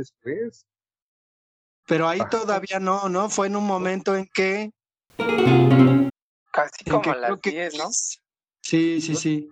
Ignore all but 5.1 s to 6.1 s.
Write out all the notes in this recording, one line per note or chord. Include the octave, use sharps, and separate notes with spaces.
A#3 A#4
G#4
F#4
C3 F4 G#4
C3 C#4 F4
C4
C#4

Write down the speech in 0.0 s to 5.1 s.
después. Pero ahí Ajá. todavía no, ¿no? Fue en un momento en que...